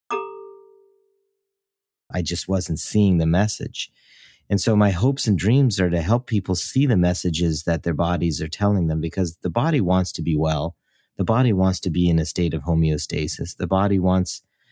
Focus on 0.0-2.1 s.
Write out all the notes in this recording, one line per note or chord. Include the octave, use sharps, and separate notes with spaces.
G4 A4 A#5 D6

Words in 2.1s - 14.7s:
I just wasn't seeing the message. And so my hopes and dreams are to help people see the messages that their bodies are telling them because the body wants to be well. The body wants to be in a state of homeostasis. The body wants